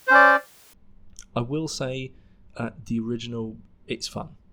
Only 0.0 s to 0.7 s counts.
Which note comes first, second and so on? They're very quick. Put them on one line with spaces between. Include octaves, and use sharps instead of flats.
C5 C#4 D5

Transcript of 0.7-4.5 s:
I will say uh, the original, it's fun.